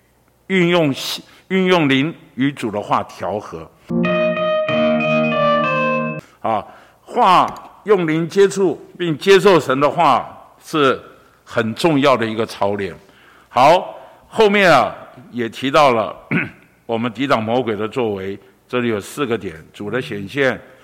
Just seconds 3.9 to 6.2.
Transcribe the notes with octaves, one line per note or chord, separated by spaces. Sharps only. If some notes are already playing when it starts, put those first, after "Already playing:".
Already playing: F3 A#3
D#5
D#5
D#3 A#3 D#5
D#5
D5
C5